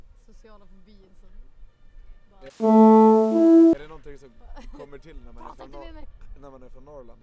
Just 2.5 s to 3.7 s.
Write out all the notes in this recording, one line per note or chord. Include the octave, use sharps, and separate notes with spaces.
A3
E4